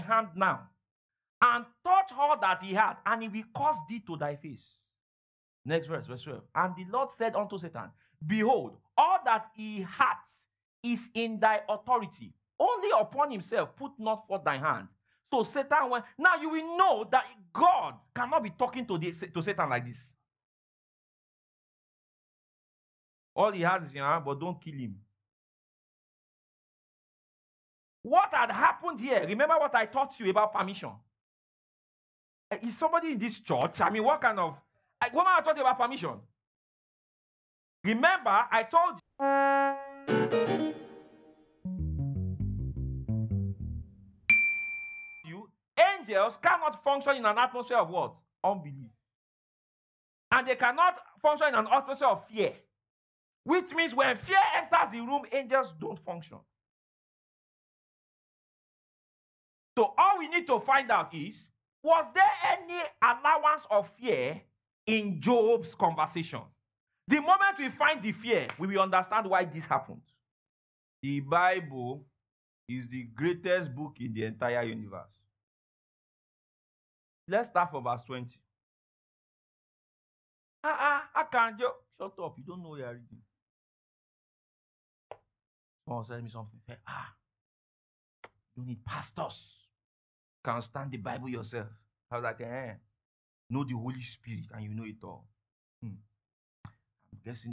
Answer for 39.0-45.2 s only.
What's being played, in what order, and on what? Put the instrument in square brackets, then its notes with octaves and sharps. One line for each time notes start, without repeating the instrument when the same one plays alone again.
[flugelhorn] C#4
[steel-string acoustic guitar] D2 B2 D3 F#3 A3 B3
D2 A3 A#4 D#5
D#3 F#3 A#3 D4 D#4 G4
D#4
[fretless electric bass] F#3
D#2
C#3
F#2
G1
C2
C2
A2
G2
D#1
[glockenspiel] D7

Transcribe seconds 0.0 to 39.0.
hand now and touch all that he had, and he will cause thee to thy face. Next verse, verse 12. And the Lord said unto Satan, Behold, all that he hath is in thy authority. Only upon himself put not forth thy hand. So Satan went. Now you will know that God cannot be talking to, the, to Satan like this. All he has is your hand, but don't kill him. What had happened here? Remember what I taught you about permission? Eh, is somebody in this church? I mean, what kind of. What am I talking about permission? Remember, I told